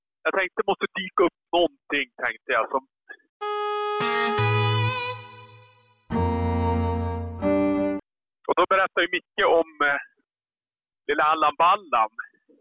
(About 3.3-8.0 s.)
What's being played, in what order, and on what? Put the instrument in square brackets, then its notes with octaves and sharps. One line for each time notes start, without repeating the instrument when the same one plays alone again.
[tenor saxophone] G#4
[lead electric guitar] A#3
[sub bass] A2 [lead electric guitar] B4
[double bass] F2 A#3
G3 D4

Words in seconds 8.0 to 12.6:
och då berättade ju Micke om eh, lilla Allan Ballan.